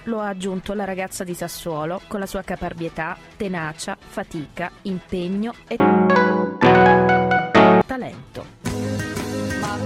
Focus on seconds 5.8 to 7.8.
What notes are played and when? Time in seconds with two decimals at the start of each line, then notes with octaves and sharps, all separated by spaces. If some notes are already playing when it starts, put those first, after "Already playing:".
Already playing: G#2 F#3 C#4
6.10 C#5
6.16 B4
6.61 E2 B2 F#3 B3 A5
6.75 F#5
6.86 G#5
7.09 F#5
7.31 F#5
7.55 A2 F#3 A3 C#4 D#5